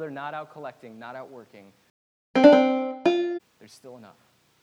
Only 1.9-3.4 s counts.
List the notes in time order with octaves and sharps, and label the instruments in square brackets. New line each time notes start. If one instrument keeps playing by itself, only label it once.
[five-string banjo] C4
D4
C4
F4